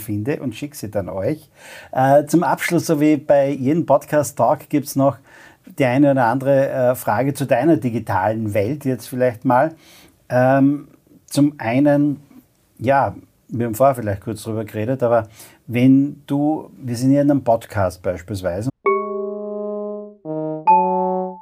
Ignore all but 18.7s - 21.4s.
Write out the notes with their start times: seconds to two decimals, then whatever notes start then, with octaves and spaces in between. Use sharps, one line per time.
18.86 G#3 G4
20.25 D#3
20.67 F#3 A5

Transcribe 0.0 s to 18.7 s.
finde und schicke sie dann euch. Äh, zum Abschluss, so wie bei jedem Podcast-Talk, gibt es noch die eine oder andere äh, Frage zu deiner digitalen Welt jetzt vielleicht mal. Ähm, zum einen, ja, wir haben vorher vielleicht kurz drüber geredet, aber wenn du, wir sind ja in einem Podcast beispielsweise